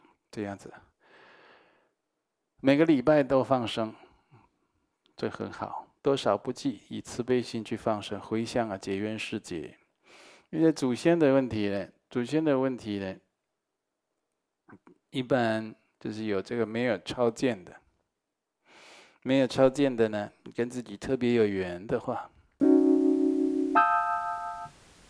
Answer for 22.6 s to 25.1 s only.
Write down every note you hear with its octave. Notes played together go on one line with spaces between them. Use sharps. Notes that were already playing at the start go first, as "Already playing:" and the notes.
C#4 D#4 F#4
F5 A5 D#6 E6 G6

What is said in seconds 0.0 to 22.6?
这样子。每个礼拜都放生，这很好，多少不计，以慈悲心去放生，回向啊，解冤释结。因为祖先的问题呢，祖先的问题呢，一般。就是有这个没有超荐的，没有超荐的呢，跟自己特别有缘的话，